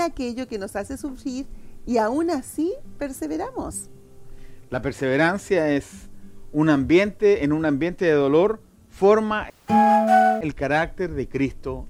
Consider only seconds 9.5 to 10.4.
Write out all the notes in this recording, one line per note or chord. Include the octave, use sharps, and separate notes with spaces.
A3 G#5
F#5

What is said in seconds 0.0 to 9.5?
aquello que nos hace sufrir y aún así perseveramos. La perseverancia es un ambiente, en un ambiente de dolor, forma